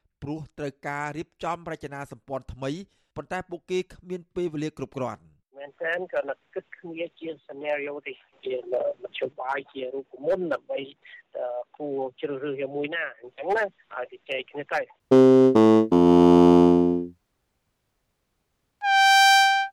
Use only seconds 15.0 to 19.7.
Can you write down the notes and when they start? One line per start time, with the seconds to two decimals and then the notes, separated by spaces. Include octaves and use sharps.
15.11 C3
15.55 A2
15.92 F2
18.84 G5